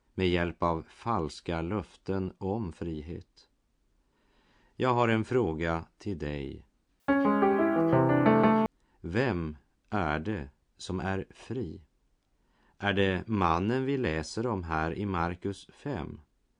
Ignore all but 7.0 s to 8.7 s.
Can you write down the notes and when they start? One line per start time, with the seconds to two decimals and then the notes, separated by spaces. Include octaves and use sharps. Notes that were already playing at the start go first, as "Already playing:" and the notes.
7.08 C#4
7.25 G#3
7.42 G4
7.59 E4
7.76 E3
7.92 C3
8.09 D4
8.26 A3
8.43 A3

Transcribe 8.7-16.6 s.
Vem är det som är fri? Är det mannen vi läser om här i Markus 5?